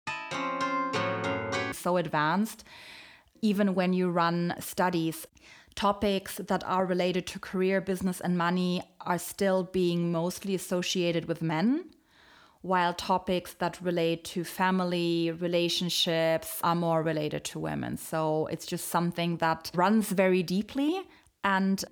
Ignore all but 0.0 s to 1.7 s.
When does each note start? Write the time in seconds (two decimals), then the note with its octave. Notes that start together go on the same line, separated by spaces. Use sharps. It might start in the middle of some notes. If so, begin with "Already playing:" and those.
0.07 E4 D#5 A5
0.31 F3 C4 C#4
0.60 F4 C5
0.93 A2 F3 F#3 A3
1.24 F#2 F5
1.52 F#4 G4 B4 C#5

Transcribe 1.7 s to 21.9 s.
so advanced, even when you run studies, topics that are related to career, business, and money are still being mostly associated with men while topics that relate to family, relationships are more related to women. So it's just something that runs very deeply and